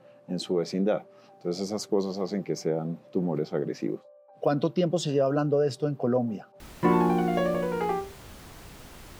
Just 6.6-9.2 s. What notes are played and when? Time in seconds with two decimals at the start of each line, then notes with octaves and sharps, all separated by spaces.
6.83 F3 A#3 D4 F#4 B5
6.92 A5
7.01 G#5
7.10 G5
7.18 F#5
7.28 F5
7.37 C#5
7.45 D5
7.54 C#5
7.63 B4
7.72 A#4
7.81 G#4
7.89 G4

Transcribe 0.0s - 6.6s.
en su vecindad. Entonces esas cosas hacen que sean tumores agresivos. ¿Cuánto tiempo se lleva hablando de esto en Colombia?